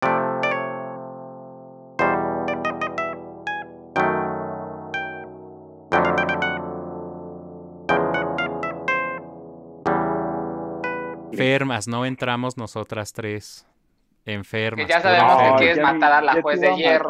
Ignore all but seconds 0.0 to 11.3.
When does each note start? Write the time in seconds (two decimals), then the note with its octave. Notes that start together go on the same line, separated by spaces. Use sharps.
0.02 C3 F3 A3 D5
0.43 D5
0.51 C#5
1.99 E2 B2 G3 C5
2.48 D5
2.65 D#5
2.81 D#5
2.98 E5
3.47 G#5
3.96 F#2 D#3 F#3 A3 G5
4.94 G5
5.92 F2 D3 F#3 A3 G5
6.05 F5
6.18 G5
6.29 G5
6.42 F#5
7.89 E2 C#3 F3 G#3 G5
8.14 F#5
8.38 F5
8.63 E5
8.88 C5
9.86 E2 C#3 E3 G3
10.84 B4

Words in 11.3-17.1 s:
enfermas, no entramos nosotras tres. Enfermas. Que ya sabemos que quieres matar a la juez de hierro.